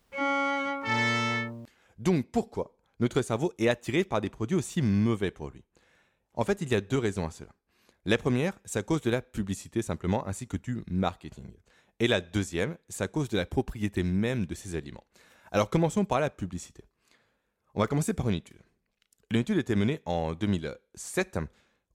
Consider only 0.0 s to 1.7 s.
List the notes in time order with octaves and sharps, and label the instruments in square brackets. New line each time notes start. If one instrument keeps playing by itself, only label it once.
[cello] C#4
[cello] A#2 [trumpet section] A4